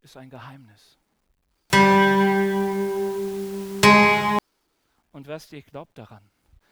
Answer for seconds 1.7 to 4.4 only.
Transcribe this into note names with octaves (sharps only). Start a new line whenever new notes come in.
G3
G#3